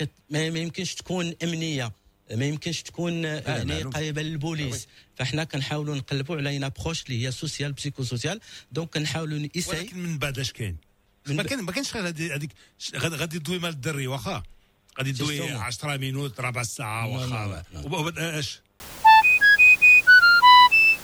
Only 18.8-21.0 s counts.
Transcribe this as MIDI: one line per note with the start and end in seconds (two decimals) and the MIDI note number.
19.05 19.22 81
19.23 19.37 99
19.41 19.55 92
19.59 19.74 99
19.82 19.99 99
20.07 20.21 90
20.21 20.39 89
20.42 20.66 83
20.72 20.91 100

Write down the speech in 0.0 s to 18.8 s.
ما يمكنش تكون امنيه ما يمكنش تكون آه، يعني. قريبه للبوليس فاحنا كنحاولوا نقلبوا على ان ابروش اللي هي سوسيال بسيكو سوسيال دونك كنحاولوا ولكن من بعد اش كاين ما كان ما كانش هذيك غادي تدوي مال الدري واخا. غادي تدوي Justement. 10 مينوت ربع ساعة لا، لا، واخا. لا. اش؟